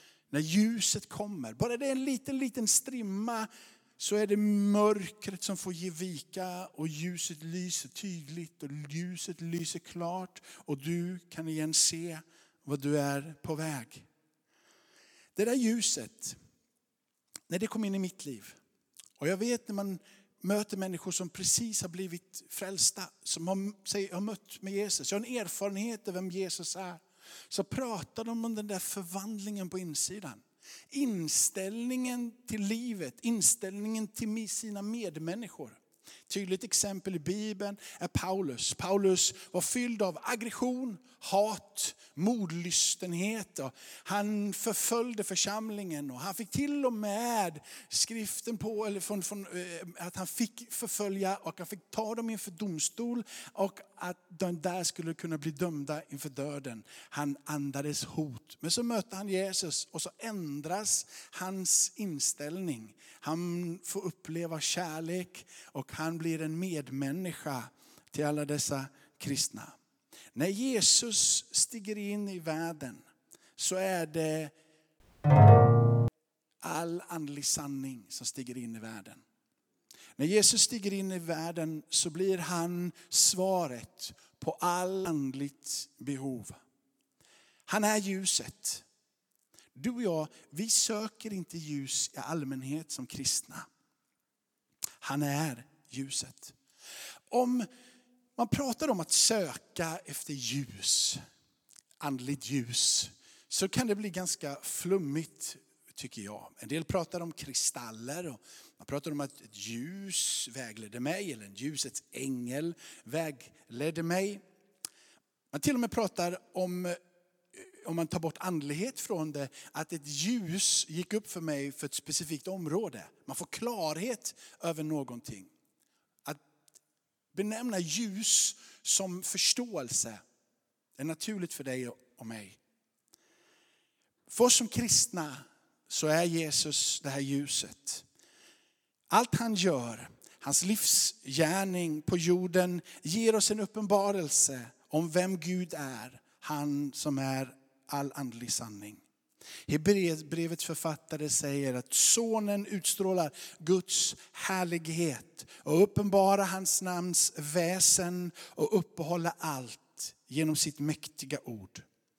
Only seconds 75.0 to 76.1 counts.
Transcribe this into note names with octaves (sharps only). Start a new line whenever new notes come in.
D3
C3
G#2
A3
A#2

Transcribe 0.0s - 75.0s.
när ljuset kommer, bara det är en liten, liten strimma så är det mörkret som får ge vika och ljuset lyser tydligt och ljuset lyser klart och du kan igen se vad du är på väg. Det där ljuset, när det kom in i mitt liv, och jag vet när man möter människor som precis har blivit frälsta, som har, säg, har mött med Jesus, jag har en erfarenhet av vem Jesus är. Så pratar de om den där förvandlingen på insidan. Inställningen till livet, inställningen till sina medmänniskor. Tydligt exempel i Bibeln är Paulus. Paulus var fylld av aggression, hat mordlystenhet. Han förföljde församlingen och han fick till och med skriften på, eller från, från, eh, att han fick förfölja och han fick ta dem inför domstol och att de där skulle kunna bli dömda inför döden. Han andades hot. Men så mötte han Jesus och så ändras hans inställning. Han får uppleva kärlek och han blir en medmänniska till alla dessa kristna. När Jesus stiger in i världen så är det